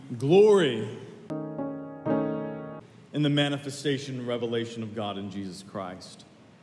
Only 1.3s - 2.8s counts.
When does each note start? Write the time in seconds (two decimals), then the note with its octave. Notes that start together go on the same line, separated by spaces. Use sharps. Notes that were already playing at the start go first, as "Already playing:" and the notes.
Already playing: D#3 A3 C#4 D#4
1.58 C#4
2.06 D#3 A3 C#4 D#4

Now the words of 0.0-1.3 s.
glory